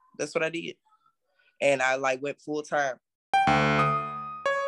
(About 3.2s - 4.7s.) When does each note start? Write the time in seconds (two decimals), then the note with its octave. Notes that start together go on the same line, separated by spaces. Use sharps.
3.34 G5
3.47 D2
3.79 D#6
4.46 C#5